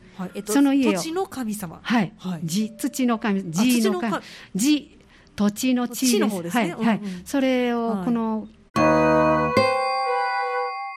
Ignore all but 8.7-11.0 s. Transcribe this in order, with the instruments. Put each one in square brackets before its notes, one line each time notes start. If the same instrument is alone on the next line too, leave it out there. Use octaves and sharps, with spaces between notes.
[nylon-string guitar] D#2 [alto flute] D#4 [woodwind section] B4 [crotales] C#6
[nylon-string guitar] C5 [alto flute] G5 [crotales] C7
[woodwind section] B4